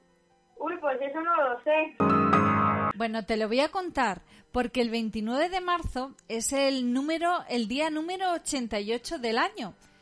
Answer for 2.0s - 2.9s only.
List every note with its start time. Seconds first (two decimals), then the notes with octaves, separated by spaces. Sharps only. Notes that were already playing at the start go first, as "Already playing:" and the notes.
Already playing: G#1 F#2 D#3 G#3 C#4 D#6
2.10 E6
2.33 G#1 D#6